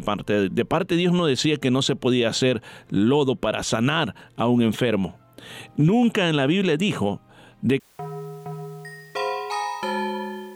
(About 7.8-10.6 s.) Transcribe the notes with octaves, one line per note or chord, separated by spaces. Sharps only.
D#3
D#3
A#6
G#4 C5 F5 F#5 B5 C6
G#5 A#5 B5 D#6 A#6
G#3 F#4 C5 A5 A6 G7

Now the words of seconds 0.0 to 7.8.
parte de parte de Dios no decía que no se podía hacer lodo para sanar a un enfermo. Nunca en la Biblia dijo de